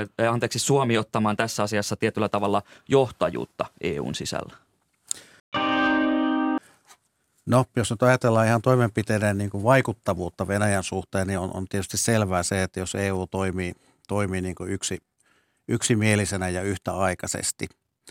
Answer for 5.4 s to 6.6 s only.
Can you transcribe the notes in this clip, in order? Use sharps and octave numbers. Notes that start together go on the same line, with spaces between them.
C4 D#4 G4 D5